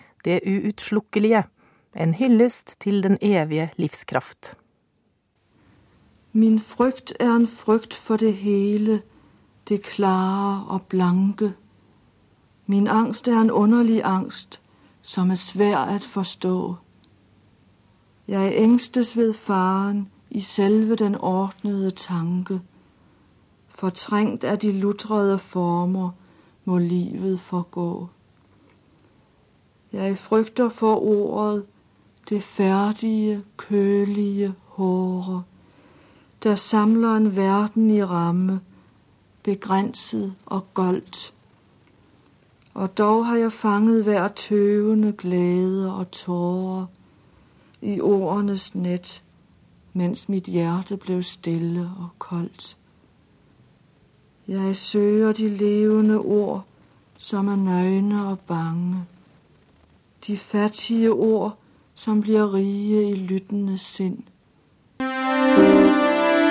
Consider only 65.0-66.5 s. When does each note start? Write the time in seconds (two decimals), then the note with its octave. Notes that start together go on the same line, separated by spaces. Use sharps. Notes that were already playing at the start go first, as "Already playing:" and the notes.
Already playing: C4
65.17 D4
65.56 G3 C4 D4 D#4 G4
65.96 E4